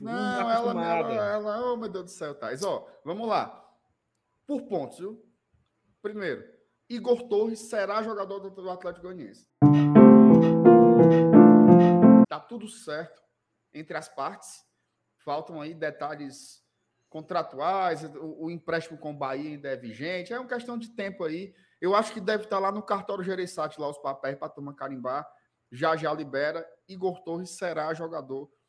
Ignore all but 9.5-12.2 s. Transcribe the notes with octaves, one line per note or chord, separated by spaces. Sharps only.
D3
A3 C4 G4
E3
A#3 F4
E3
A3 D4 F4
F3
A3 C4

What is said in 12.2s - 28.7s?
Tá tudo certo entre as partes. Faltam aí detalhes contratuais, o, o, empréstimo com o Bahia ainda é vigente, é uma questão de tempo aí. Eu acho que deve estar lá no cartório Gereissati, lá os papéis para tomar carimbar. Já já libera. Igor Torres será jogador